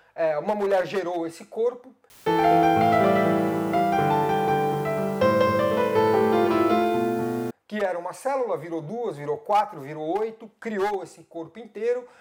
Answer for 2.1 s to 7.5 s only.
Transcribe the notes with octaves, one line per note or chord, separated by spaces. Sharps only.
E3 A4
G5
F5
E3
G5
A2 F5
E5
G3 D5
E5
E3
G3
G3 F5
G5
D3
A5
G3
G5
D3 G5
D3
E5
G3
A2 C5
C5
A2
D5
A3
B4
A2 A4
G4
A3
F4
A3 F4
E4
A3 F4
B2
B2